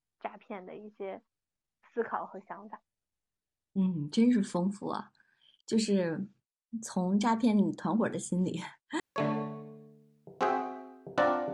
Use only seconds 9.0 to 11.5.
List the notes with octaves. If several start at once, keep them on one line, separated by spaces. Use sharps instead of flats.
D3 A3 C#5
C4 F#4 G#4 E5 G5
C4 D4 F4 D5 F#5 A#5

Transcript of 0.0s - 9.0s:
诈骗的一些思考和想法。嗯，真是丰富啊！就是从诈骗团伙的心理，